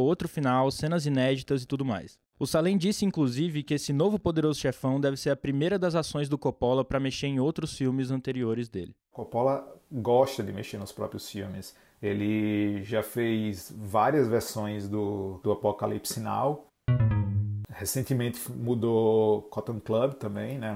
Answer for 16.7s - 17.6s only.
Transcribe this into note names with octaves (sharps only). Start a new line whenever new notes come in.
B2
A2
G#2
G2
G#2